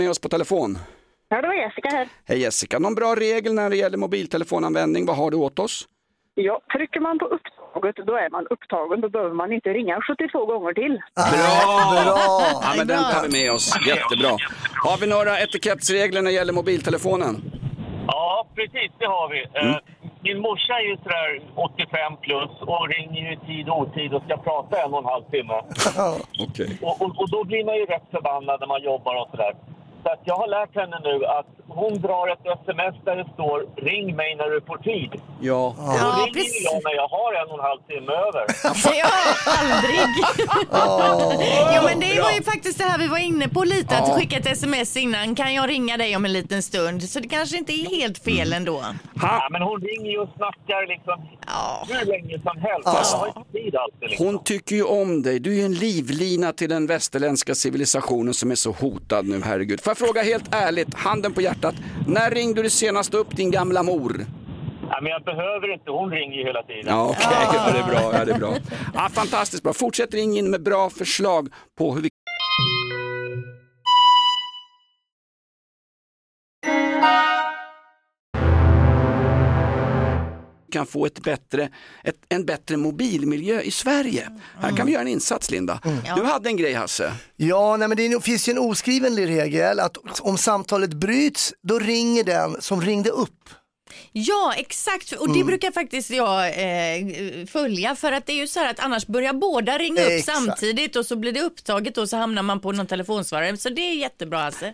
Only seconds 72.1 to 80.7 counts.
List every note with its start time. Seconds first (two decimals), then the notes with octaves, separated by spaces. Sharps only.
72.27 F5
72.40 C6 D#6
72.59 B2
72.91 B4
73.85 B5
76.63 C#4 D#4 B6
77.02 D#4 F#5 A#5
78.34 E2 A2 C3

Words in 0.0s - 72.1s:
med oss på telefon? Ja, det var Jessica här. Hej Jessica, någon bra regel när det gäller mobiltelefonanvändning, vad har du åt oss? Ja, trycker man på upptaget då är man upptagen. Då behöver man inte ringa 72 gånger till. Bra! Ja, men den tar vi med oss, jättebra. Har vi några etikettsregler när det gäller mobiltelefonen? Ja, precis det har vi. Mm. Eh, Min morsa är ju sådär 85 plus och ringer ju tid och otid och ska prata en och en halv timme. Okej. Och, och, och då blir man ju rätt förbannad när man jobbar och sådär. Så att jag har lärt henne nu att hon drar ett sms där det står ring mig när du får tid. Ja. Och då ringer ju jag när jag har en och en halv timme över. Ja, aldrig. ja, men det var ju faktiskt det här vi var inne på lite, att Ja. skicka ett sms innan. Kan jag ringa dig om en liten stund? Så det kanske inte är helt fel ändå. Ja, men hon ringer ju och snackar liksom hur länge som helst. Jag har inte tid alltid. Liksom. Hon tycker ju om dig, du är ju en livlina till den västerländska civilisationen som är så hotad nu, herregud. Jag fråga helt ärligt, handen på hjärtat, när ringde du senast upp din gamla mor? Ja, men jag behöver inte, hon ringer ju hela tiden. Ja, okej, ja, det är bra. Ja, det är bra. Ja, fantastiskt bra. Fortsätt ringa in med bra förslag på hur vi